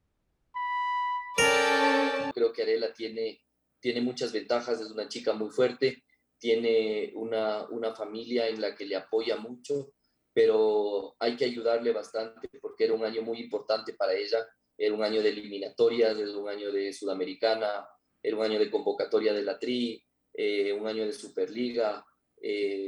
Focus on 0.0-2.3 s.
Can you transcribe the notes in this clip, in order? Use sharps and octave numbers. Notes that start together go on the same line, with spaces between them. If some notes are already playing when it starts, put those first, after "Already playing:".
B5
C#4 A4 A#4 D5 G5 A5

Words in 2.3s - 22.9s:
creo que Arela tiene, tiene muchas ventajas, es una chica muy fuerte, tiene una, una familia en la que le apoya mucho, pero hay que ayudarle bastante porque era un año muy importante para ella. Era un año de eliminatorias, era un año de Sudamericana, era un año de convocatoria de la TRI, eh, un año de Superliga,